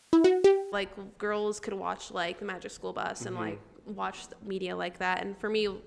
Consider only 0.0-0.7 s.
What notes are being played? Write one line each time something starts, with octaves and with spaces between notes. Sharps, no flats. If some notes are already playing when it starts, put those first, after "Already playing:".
E4
F#4
G4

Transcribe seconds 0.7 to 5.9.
Like girls could watch like the Magic School Bus and mm-hmm. like watch media like that. And for me,